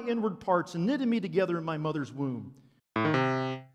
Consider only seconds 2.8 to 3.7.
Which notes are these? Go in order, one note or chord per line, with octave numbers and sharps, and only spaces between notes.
A2
D#3
C3